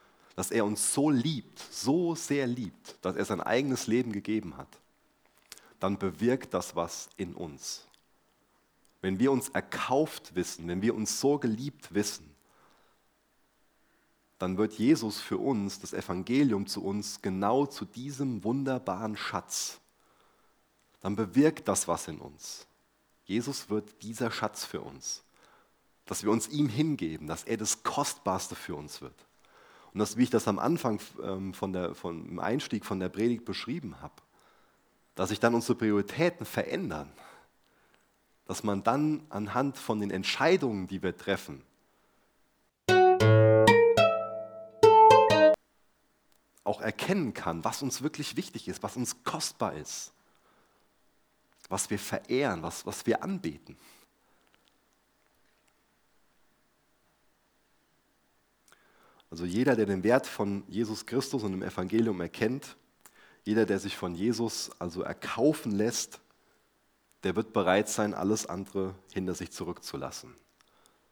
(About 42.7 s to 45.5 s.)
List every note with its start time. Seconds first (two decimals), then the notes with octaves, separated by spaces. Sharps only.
42.89 F#4
43.20 A2
43.67 A#4
43.97 E5
44.83 A4
45.10 C5
45.30 D#4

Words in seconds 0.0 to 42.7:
dass er uns so liebt, so sehr liebt, dass er sein eigenes Leben gegeben hat, dann bewirkt das was in uns. Wenn wir uns erkauft wissen, wenn wir uns so geliebt wissen, dann wird Jesus für uns, das Evangelium zu uns, genau zu diesem wunderbaren Schatz. Dann bewirkt das was in uns. Jesus wird dieser Schatz für uns, dass wir uns ihm hingeben, dass er das Kostbarste für uns wird. Und das, wie ich das am Anfang ähm, von der, von, im Einstieg von der Predigt beschrieben habe dass sich dann unsere Prioritäten verändern, dass man dann anhand von den Entscheidungen, die wir treffen,